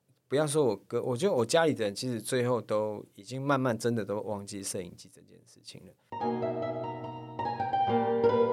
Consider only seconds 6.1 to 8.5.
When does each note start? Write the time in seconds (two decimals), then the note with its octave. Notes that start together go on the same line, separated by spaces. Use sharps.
6.12 A#5
6.20 B2 A#3 D#4 G#5
6.42 E5
6.62 E5
6.84 A#5
7.04 A#5
7.39 A#5
7.45 G#5
7.60 G5
7.73 G5
7.87 A#2 G3 A#3
8.24 A#4
8.29 B4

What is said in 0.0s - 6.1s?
不要说我哥，我觉得我家里的人其实最后都已经慢慢真的都忘记摄影机这件事情了。